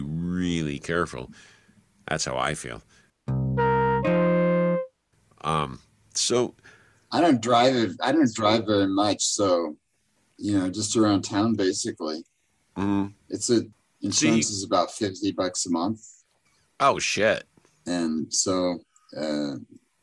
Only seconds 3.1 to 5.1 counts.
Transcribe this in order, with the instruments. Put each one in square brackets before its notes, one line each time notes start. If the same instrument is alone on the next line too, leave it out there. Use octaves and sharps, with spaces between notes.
[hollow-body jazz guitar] C2
[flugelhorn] A#4
[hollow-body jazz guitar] F3 D#4 [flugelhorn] C5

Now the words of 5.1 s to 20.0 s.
um, so I don't drive. it- I don't drive very much, so you know, just around town basically. Mm. It's a insurance is about fifty bucks a month, Oh shit. and so uh,